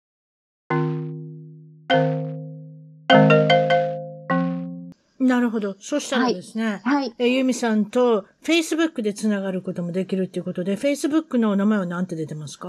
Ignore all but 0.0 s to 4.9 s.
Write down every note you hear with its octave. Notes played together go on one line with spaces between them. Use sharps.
D#3 C4 F4
D#3 C4 C5 F5
D#3 G#3 C4 C5 F5
A#4 D#5
C5 F5
C5 F5
F3 C4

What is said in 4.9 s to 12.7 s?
なるほど。そしたらですね、はい。えユミさんと Facebook でつながることもできるっていうことで、Facebook の名前は何て出てますか？